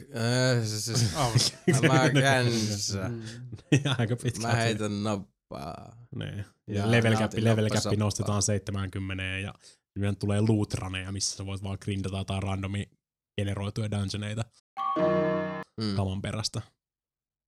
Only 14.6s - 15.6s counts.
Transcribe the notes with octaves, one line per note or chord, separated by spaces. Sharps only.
G5 C#6 D6
F#2 D#3 F4 D#5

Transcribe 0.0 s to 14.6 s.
Äh, s- s- s- Ah, mä känsä. Aika pitkälti. Mä heitän noppaa. Niin. Ja Ja level cap, level cap nostetaan soppaa. 70 ja nyt tulee lootraneja, missä sä voit vaan grindata jotain randomi generoituja dungeoneita